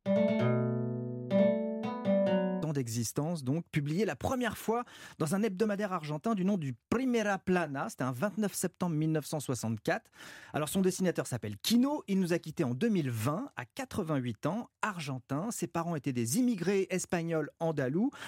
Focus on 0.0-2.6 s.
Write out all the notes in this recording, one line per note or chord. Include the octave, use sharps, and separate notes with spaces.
G3
A3
A3
B2
G3
A3
B3
G3
F#3